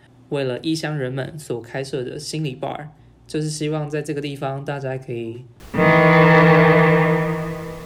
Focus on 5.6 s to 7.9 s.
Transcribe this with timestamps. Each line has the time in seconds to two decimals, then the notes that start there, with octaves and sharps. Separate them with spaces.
5.76 D#3 E3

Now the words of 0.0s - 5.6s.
为了异乡人们所开设的心理 bar，就是希望在这个地方大家可以